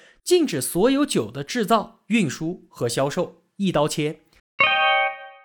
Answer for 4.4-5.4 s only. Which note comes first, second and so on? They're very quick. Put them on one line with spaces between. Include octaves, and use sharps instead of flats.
C#5 D#5 G5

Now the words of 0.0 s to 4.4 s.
禁止所有酒的制造、运输和销售，一刀切，